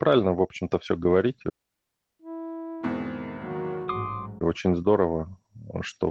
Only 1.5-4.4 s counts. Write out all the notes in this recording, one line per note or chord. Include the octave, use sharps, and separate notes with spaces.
E4
E2 G#2 B2 D3 D#3 C4
D#3 F#3 A#3 F#4
A1 G#2 F#3 C6 D6 D#6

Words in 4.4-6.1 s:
очень здорово, что